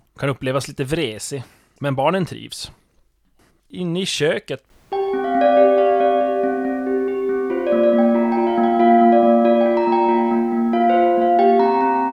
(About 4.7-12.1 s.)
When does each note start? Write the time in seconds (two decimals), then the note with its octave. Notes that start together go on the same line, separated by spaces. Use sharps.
4.92 G4 G5
5.08 G5
5.13 C4
5.24 F5
5.35 C4
5.41 D5
5.57 G4 D5
5.78 G4 F5
6.00 C4 D5
6.21 G4
6.43 C4
6.65 C4
6.86 G4
7.08 G4
7.29 C4
7.50 F4 C5
7.67 D5
7.72 A#3
7.84 D5
7.93 A#3
7.98 G5
8.15 F4 A#5
8.32 G5
8.37 F4
8.47 F5
8.58 A#3
8.64 G5
8.79 F4 F5
9.01 A#3
9.12 D5
9.23 A#3
9.44 F4 D5
9.61 G5
9.66 F4
9.77 A#5
9.87 A#3
9.92 G5
10.09 F4
10.31 A#3
10.52 A#3
10.73 F4 F5
10.90 C5
10.96 F4
11.17 A#3 F5
11.39 G4 G5
11.59 C4 A#5
11.81 C4 A#5